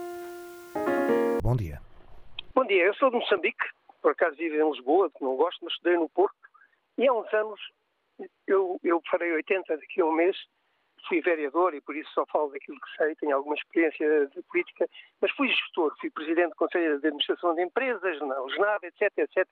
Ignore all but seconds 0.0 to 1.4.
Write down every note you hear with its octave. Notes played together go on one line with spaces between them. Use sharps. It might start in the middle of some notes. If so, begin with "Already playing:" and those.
Already playing: F4
D#4 G#4
C#4 F4
C#4
A#3